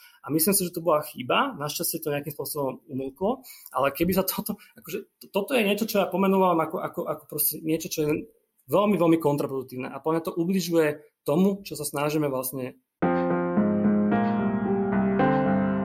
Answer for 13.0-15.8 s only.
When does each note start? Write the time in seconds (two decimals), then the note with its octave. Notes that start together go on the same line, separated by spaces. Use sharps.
13.02 F3 C4
13.30 F3
13.57 G#2
13.84 G#2
14.11 A#2 A#3
14.39 C2
14.66 G3
14.92 C2
15.19 D3 C4
15.46 G2